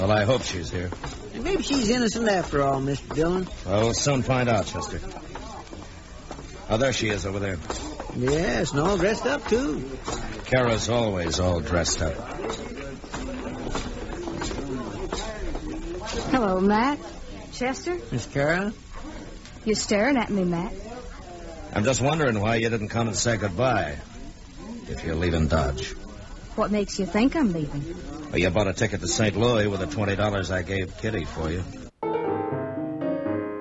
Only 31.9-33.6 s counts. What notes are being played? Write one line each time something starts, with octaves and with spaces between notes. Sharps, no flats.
E3 A4
A#4
G#2 G4 A4
C3
D#3
F3 C#4 D#4
G#2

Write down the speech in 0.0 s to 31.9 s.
Well, I hope she's here. And maybe she's innocent after all, Mr. Dillon. Well, we'll soon find out, Chester. Oh, there she is over there. Yes, and all dressed up, too. Kara's always all dressed up. Hello, Matt. Chester? Miss Kara? You're staring at me, Matt. I'm just wondering why you didn't come and say goodbye. If you're leaving Dodge. What makes you think I'm leaving? Well, you bought a ticket to St. Louis with the $20 I gave Kitty for you.